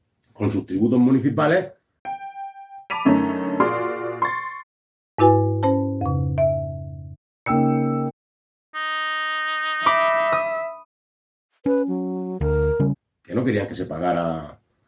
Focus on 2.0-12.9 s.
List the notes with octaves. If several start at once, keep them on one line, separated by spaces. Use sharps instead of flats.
G5
A5 B5 D6 B6 D#7 F7
F#2 D3 A3 C#4 D#4
A#2 F#4 G#4 D5 C6 F6
C6 C#6 A6
G#2 E4 F#4 B4 G#5
C#4 C5 A5
F2 C#3
E5
C#3 A#3 D#4 G5 E6 C#7
D#4
E5 B5 D6
D#6
C#4 B4
F#3
D2 A#4
C#3 G3 C#4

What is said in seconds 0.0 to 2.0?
con sus tributos municipales,